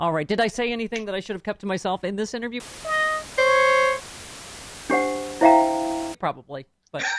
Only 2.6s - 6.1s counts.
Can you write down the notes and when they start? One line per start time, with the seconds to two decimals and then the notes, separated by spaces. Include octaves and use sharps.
2.84 D#5
3.38 C5 C#5
4.90 D4 G4 C5 F#5
5.41 E4 C5 E5 F5 G5 A#5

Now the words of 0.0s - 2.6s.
All right. Did I say anything that I should have kept to myself in this interview?